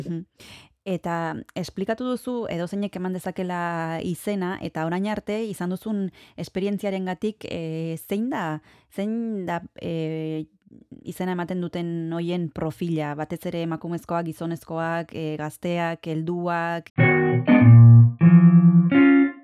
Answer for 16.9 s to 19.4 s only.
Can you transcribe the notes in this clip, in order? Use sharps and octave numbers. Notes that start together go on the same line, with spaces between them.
B2 D#3 F#4 C#5
G#3 B3 D4 D#5
A#2
E3 F3
C#4 F4